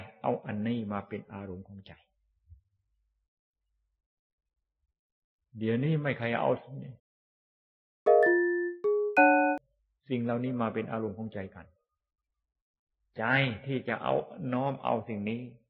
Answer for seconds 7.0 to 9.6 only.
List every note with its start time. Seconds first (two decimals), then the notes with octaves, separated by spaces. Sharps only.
8.06 G#4 A#4 D#5 F5
8.23 F4 A6
8.84 G#4
9.17 D4 C#5 F#5 A5 F#6 D#7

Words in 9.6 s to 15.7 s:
สิ่งเหล่านี้มาเป็นอารมณ์ของใจกันใจที่จะเอาน้อมเอาสิ่งนี้